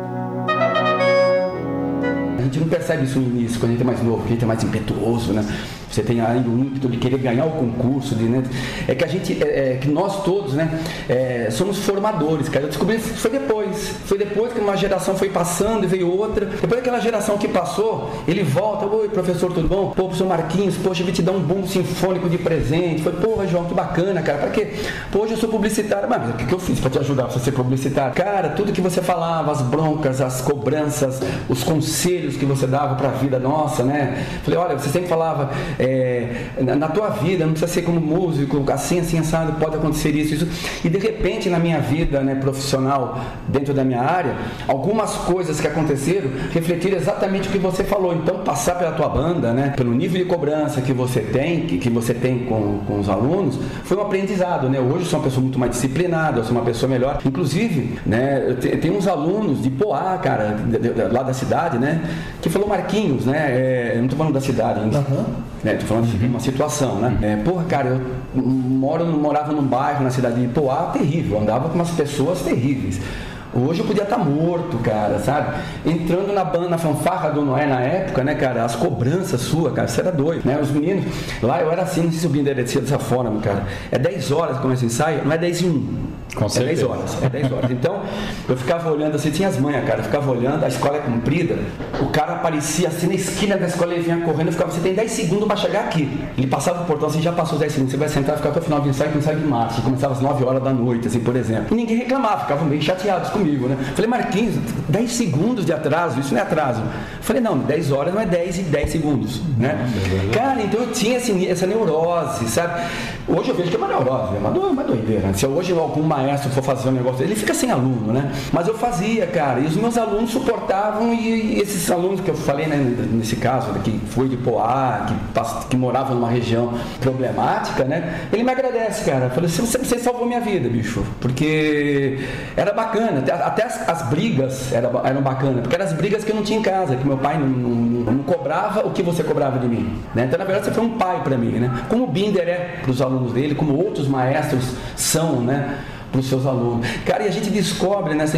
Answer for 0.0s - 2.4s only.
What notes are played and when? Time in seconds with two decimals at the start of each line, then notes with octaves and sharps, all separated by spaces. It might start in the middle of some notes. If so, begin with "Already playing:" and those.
Already playing: B2 F#3 C#4
0.46 D#5
0.59 E5
0.72 D#5
0.84 D#5
0.98 C#5
1.49 E2 B2 F#3 C#4
2.01 B4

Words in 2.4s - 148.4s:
A gente não percebe isso no início, quando a gente é mais novo, quando a gente é mais impetuoso, né? Você tem aí o ímpeto de querer ganhar o concurso, de, né? é que a gente, é, é, que nós todos, né, é, somos formadores, cara. Eu descobri isso foi depois, foi depois que uma geração foi passando e veio outra. Depois daquela geração que passou, ele volta, oi professor, tudo bom? Pô, professor Marquinhos, poxa, eu vou te dar um bumbo sinfônico de presente. Foi, porra, João, que bacana, cara. Pra quê? Pô, hoje eu sou publicitário. Mas o que, que eu fiz pra te ajudar você ser publicitário? Cara, tudo que você falava, as broncas, as cobranças, os conselhos que você dava pra vida nossa, né? Falei, olha, você sempre falava, é, na tua vida, não precisa ser como músico, assim, assim, assado, pode acontecer isso, isso. E de repente na minha vida né, profissional, dentro da minha área, algumas coisas que aconteceram refletiram exatamente o que você falou. Então, passar pela tua banda, né, pelo nível de cobrança que você tem, que, que você tem com, com os alunos, foi um aprendizado. Né? Hoje eu sou uma pessoa muito mais disciplinada, eu sou uma pessoa melhor. Inclusive, né, eu, te, eu tenho uns alunos de Poá, cara, de, de, lá da cidade, né, que falou Marquinhos, né, é, não estou falando da cidade ainda. Uhum. Né, tô falando de uma situação, né? É, porra, cara, eu moro, morava num bairro na cidade de Poá terrível, andava com umas pessoas terríveis. Hoje eu podia estar morto, cara, sabe? Entrando na banda, na fanfarra do Noé na época, né, cara? As cobranças suas, cara, você era doido, né? Os meninos, lá eu era assim, não sei se o Binder descia dessa forma, cara. É 10 horas que começa o ensaio, não é 10 e 1. Com é certeza. 10 horas, é 10 horas. Então, eu ficava olhando assim, tinha as manhas, cara, eu ficava olhando, a escola é comprida, o cara aparecia assim na esquina da escola, ele vinha correndo, eu ficava, você tem 10 segundos para chegar aqui. Ele passava o portão assim, já passou os 10 segundos, você vai sentar e ficar até o final do ensaio, que o ensaio de março, começava às 9 horas da noite, assim, por exemplo. E ninguém reclamava, ficavam meio chateados comigo, né? Falei, Marquinhos, 10 segundos de atraso, isso não é atraso. Falei, não, 10 horas não é 10 e 10 segundos, né? Cara, então eu tinha assim, essa neurose, sabe? Hoje eu vejo que é uma neurose, é uma, do- uma doideira. Se hoje algum maestro for fazer um negócio, ele fica sem aluno, né? Mas eu fazia, cara, e os meus alunos suportavam, e, esses alunos que eu falei, né, nesse caso, que foi de Poá, que, que morava numa região problemática, né? Ele me agradece, cara. Falei, você, você salvou minha vida, bicho, porque era bacana, até, até as, as brigas era, eram bacanas, porque eram as brigas que eu não tinha em casa, que meu pai não, não- não cobrava o que você cobrava de mim, né? Então, na verdade, você foi um pai para mim, né? Como o Binder é para os alunos dele, como outros maestros são, né? Para os seus alunos. Cara, e a gente descobre nessa